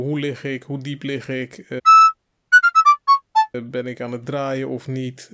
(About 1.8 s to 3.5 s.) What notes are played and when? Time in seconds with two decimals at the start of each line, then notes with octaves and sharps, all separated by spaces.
1.85 E6
2.52 F#6
2.63 F6
2.75 E6
2.85 D6
3.07 C#6
3.35 A5